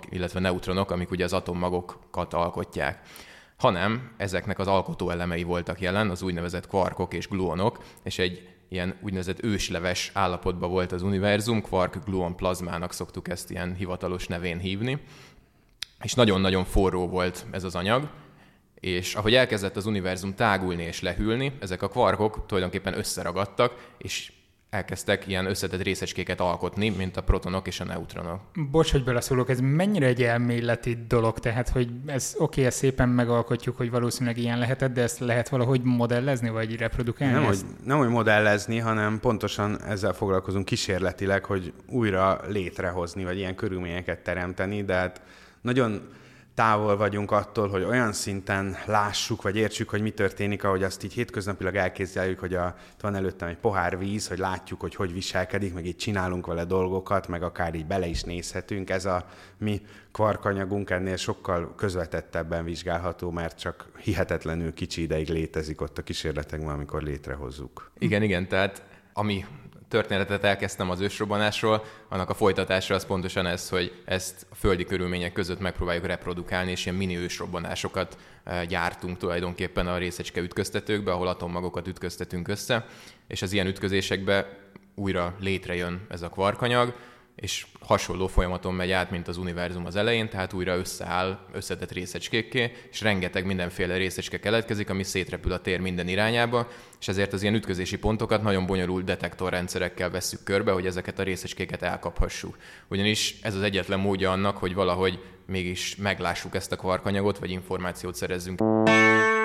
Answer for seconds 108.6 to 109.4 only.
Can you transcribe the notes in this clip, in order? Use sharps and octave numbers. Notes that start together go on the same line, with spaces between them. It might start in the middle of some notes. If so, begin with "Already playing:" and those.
Already playing: A2
A3